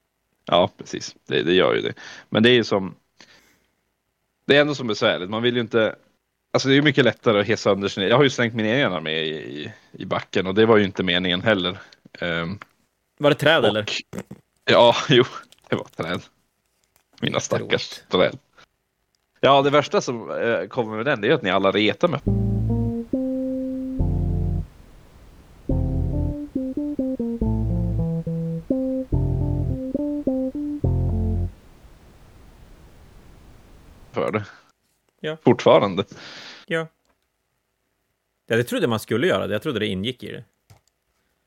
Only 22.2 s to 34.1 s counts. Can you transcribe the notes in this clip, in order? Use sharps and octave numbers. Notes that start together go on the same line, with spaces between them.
A1 A2 G3
A#3
C4
F1 F2 D3
F1 E2 C3 C4
D4
C4
D4
C4
A#3
A#1 A2 A3
F3
E3
E3
C4
G1 F2 C3 D4
D4
C4
C4
D4
C4
D4
F1 F2 C3
A3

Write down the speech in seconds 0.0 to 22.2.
Ja, precis. Det, det gör ju det. Men det är ju som... Det är ändå som besvärligt. Man vill ju inte... Alltså det är ju mycket lättare att hissa sönder sin... Jag har ju slängt min egen armé i, i, i backen och det var ju inte meningen heller. Ehm, Var det träd och, eller? Ja, jo, det var träd. Mina stackars träd. Ja, det värsta som eh, kommer med den det är att ni alla retar mig